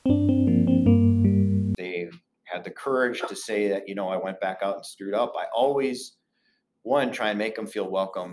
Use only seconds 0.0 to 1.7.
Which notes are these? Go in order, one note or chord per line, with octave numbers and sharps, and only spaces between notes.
C4
G2 D4
C4
F3 A#3
C4
G2 A#3
G3